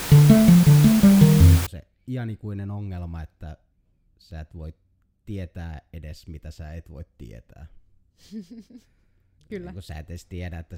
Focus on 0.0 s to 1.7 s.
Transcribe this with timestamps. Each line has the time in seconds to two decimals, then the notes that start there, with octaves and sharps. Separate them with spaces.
0.11 D3
0.29 A3
0.48 F3
0.66 D3
0.84 A3
1.03 G3
1.21 D#3
1.40 F2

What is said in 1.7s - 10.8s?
se ianikuinen ongelma, että sä et voi tietää edes, mitä sä et voi tietää. Kyllä. kun sä et edes tiedä, että